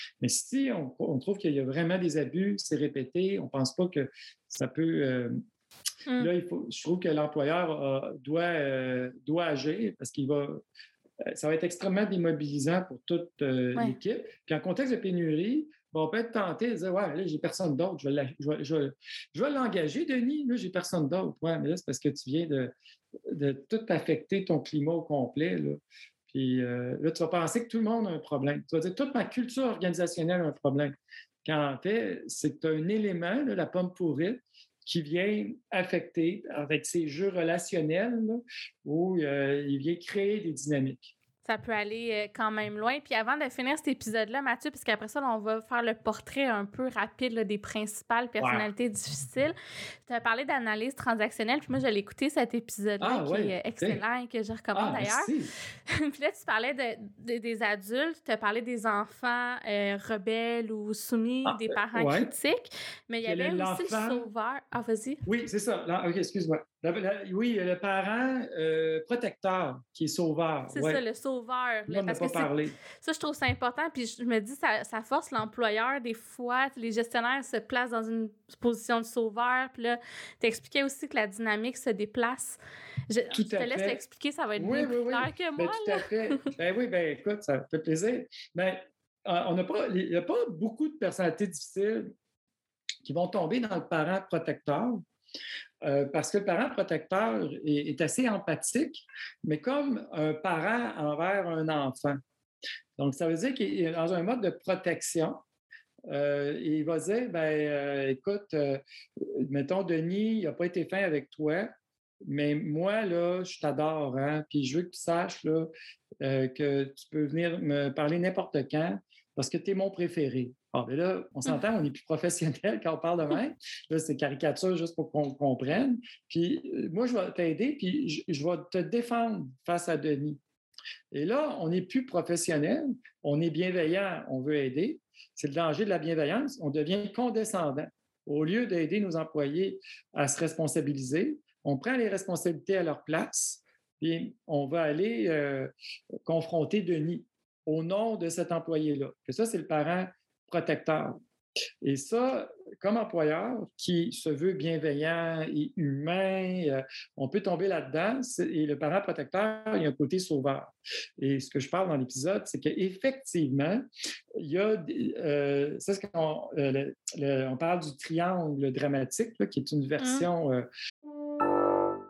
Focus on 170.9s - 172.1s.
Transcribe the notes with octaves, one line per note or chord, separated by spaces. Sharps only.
D4
G1 A5 E6